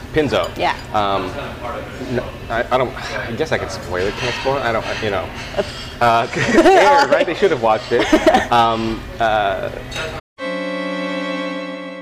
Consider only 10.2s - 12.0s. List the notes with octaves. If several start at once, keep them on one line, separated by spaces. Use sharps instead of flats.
F#3 C#4 D4 C5 E5 C#6